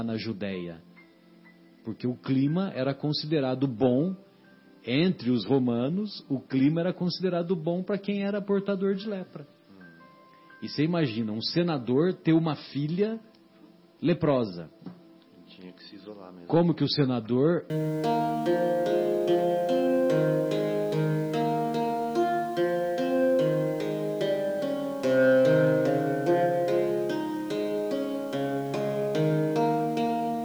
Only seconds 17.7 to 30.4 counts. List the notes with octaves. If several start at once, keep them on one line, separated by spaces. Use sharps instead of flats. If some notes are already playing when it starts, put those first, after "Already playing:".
Already playing: D#3
A#3
F3
G#3
F3
C4
D#3
G#3
D#3
A#3
A#3
F4
F3
C4
D#3
G#3
G3
C#4
C3
D#3
C#3
F3
G#3
D#4
G#3
C#4
C#3
G#3
D#3
A#3
A#3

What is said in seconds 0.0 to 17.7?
na Judéia? Porque o clima era considerado bom entre os romanos, o clima era considerado bom para quem era portador de lepra. E você imagina um senador ter uma filha leprosa. Tinha que se isolar mesmo. Como que o senador